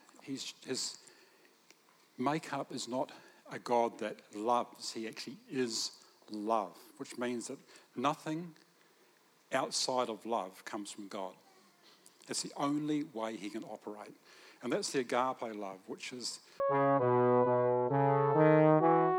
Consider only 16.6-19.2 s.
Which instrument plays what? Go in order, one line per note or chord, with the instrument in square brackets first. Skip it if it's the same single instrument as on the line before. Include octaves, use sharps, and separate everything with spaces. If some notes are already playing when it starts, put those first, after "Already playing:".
Already playing: [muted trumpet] C#5
[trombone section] C#3
[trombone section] B2 [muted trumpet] B4
[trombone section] B2
[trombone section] C#3 [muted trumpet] A4
[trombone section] D#3
[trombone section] E3 [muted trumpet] F#4